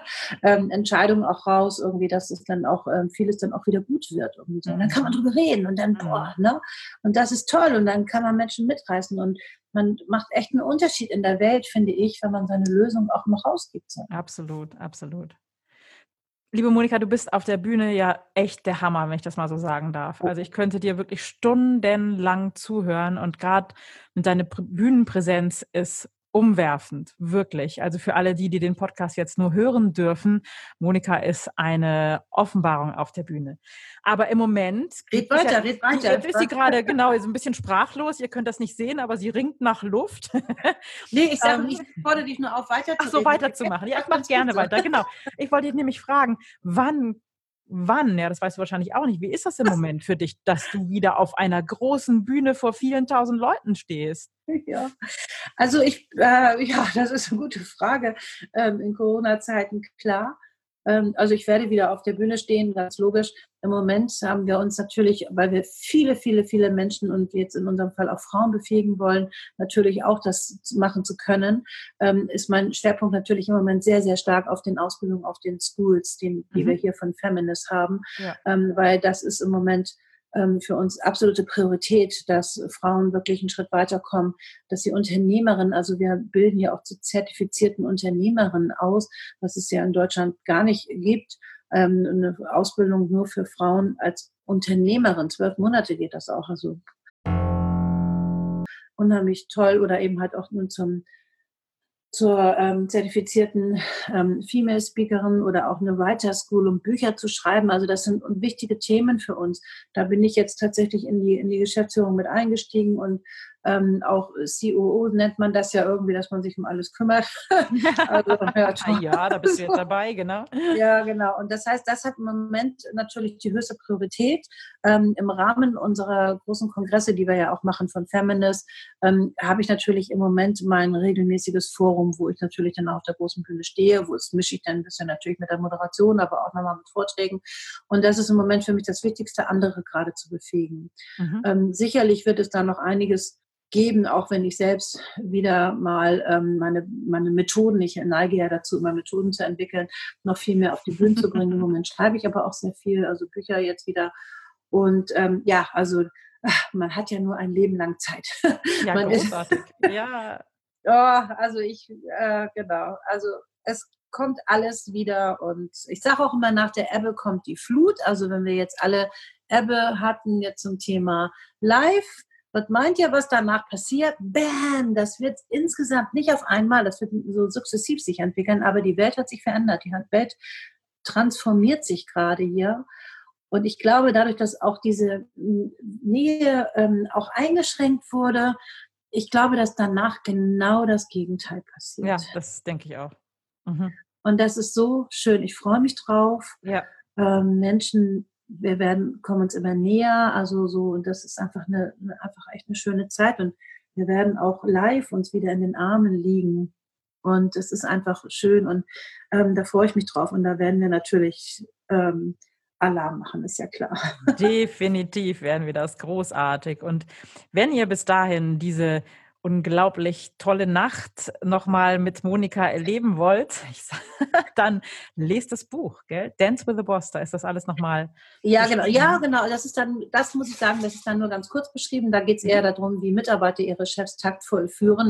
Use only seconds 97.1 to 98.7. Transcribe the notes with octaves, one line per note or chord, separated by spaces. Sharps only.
F1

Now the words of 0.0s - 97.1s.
ähm, Entscheidungen auch raus, irgendwie, dass es dann auch ähm, vieles dann auch wieder gut wird. Irgendwie so. Und dann kann man drüber reden und dann, boah, ne? Und das ist toll und dann kann man Menschen mitreißen und man macht echt einen Unterschied in der Welt, finde ich, wenn man seine Lösung auch noch rausgibt. So. Absolut, absolut. Liebe Monika, du bist auf der Bühne ja echt der Hammer, wenn ich das mal so sagen darf. Also ich könnte dir wirklich stundenlang zuhören und gerade mit deiner Bühnenpräsenz ist umwerfend, wirklich. Also für alle die, die den Podcast jetzt nur hören dürfen, Monika ist eine Offenbarung auf der Bühne. Aber im Moment. Red weiter, ja, red weiter. Jetzt ist sie gerade, genau, ist ein bisschen sprachlos. Ihr könnt das nicht sehen, aber sie ringt nach Luft. nee, ich sage, ähm, ich fordere dich nur auf, weiter Ach so, weiterzumachen. Ja, ich mache gerne weiter, genau. Ich wollte dich nämlich fragen, wann wann? Ja, das weißt du wahrscheinlich auch nicht. Wie ist das im Moment für dich, dass du wieder auf einer großen Bühne vor vielen tausend Leuten stehst? Ja, also ich, äh, ja, das ist eine gute Frage. Ähm, in Corona-Zeiten klar. Ähm, also ich werde wieder auf der Bühne stehen, ganz logisch. Im Moment haben wir uns natürlich, weil wir viele, viele, viele Menschen und jetzt in unserem Fall auch Frauen befähigen wollen, natürlich auch das machen zu können, ähm, ist mein Schwerpunkt natürlich im Moment sehr, sehr stark auf den Ausbildungen, auf den Schools, die, die mhm. wir hier von Feminist haben, ja. Ähm, weil das ist im Moment für uns absolute Priorität, dass Frauen wirklich einen Schritt weiterkommen, dass sie Unternehmerinnen, also wir bilden ja auch zu zertifizierten Unternehmerinnen aus, was es ja in Deutschland gar nicht gibt. Ähm, eine Ausbildung nur für Frauen als Unternehmerin. Zwölf Monate geht das auch, also